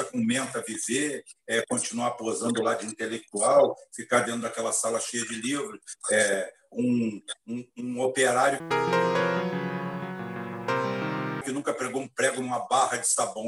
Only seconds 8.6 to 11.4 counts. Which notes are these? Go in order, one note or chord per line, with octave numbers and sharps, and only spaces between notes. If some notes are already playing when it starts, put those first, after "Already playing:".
Already playing: E3
C3 G#4 A#4
F3
A#4 C5
C3
F3 B4 C#5
F#3
C#3
C#3
F#3
F#3
A#2
A#2
A#2
C3 A#4 C5
G3
D#3
C3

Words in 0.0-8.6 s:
com menta viver, é, continuar posando lá de intelectual, ficar dentro daquela sala cheia de livros. É, um, um, um, operário